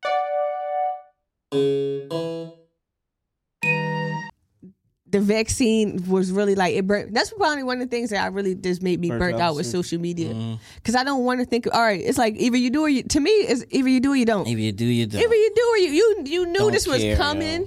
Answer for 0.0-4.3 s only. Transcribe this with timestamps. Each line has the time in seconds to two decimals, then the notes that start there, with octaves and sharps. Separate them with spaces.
0.03 D5 F#5
1.52 C#3
2.11 E3
3.63 D#3 G3 B4 A#5 D#7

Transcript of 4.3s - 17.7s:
the vaccine was really like it burnt. That's probably one of the things that I really just made me Burnt burnt out out with soon. social media mm-hmm. because I don't want to think. All right, it's like either you do or you. To me, it's either you do or you don't. Maybe you do, you don't. Either you do or you you you knew Don't this was care, coming.